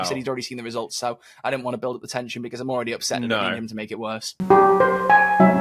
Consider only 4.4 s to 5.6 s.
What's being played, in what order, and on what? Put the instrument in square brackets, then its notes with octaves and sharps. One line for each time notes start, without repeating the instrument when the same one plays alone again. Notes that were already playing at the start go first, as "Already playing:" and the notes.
Already playing: [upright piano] F#3
[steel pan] G4
C5
G#5
[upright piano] F#3 [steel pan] E5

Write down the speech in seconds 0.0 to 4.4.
said he'd already seen the results, so I didn't want to build up the tension because I'm already upset and I No. don't need him to make it worse.